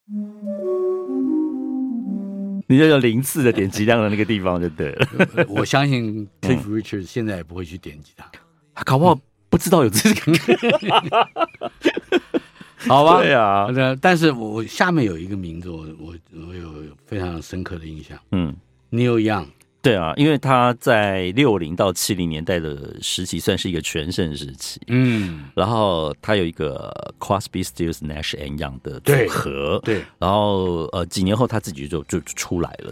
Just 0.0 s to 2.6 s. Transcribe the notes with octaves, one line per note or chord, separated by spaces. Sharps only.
G#3
D5
F#4
C4
D#4
C4
A#3
G3